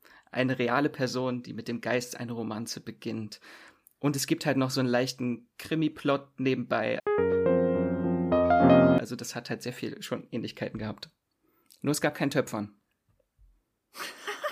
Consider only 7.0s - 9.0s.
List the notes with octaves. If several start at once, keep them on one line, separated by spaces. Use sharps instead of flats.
G#4
F#2 A#4
A#4
F3 C4 C5
F#2
F3 C4
F2 D#5
F5
C3 F3 A#3 C#4
D#5